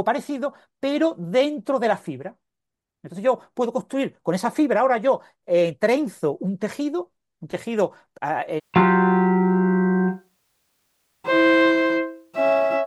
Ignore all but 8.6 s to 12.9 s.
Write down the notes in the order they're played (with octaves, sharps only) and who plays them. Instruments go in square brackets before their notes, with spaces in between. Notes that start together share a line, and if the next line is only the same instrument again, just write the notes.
[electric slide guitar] F#3 F4 G4
[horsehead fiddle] E4 C5
C#4 E5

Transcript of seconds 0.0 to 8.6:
parecido, pero dentro de la fibra. Entonces yo puedo construir con esa fibra, ahora yo trenzo un tejido un tejido, ah,